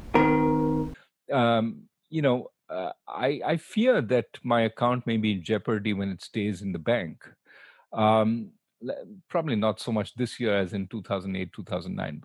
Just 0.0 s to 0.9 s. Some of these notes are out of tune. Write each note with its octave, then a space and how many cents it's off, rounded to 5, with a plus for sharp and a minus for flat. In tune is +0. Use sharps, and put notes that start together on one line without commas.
D#3 -5 C4 -45 A#4 +20